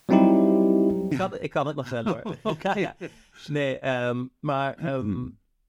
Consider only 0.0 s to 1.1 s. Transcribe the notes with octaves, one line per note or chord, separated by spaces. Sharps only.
F#3 G3 C4 D#4 E4 G4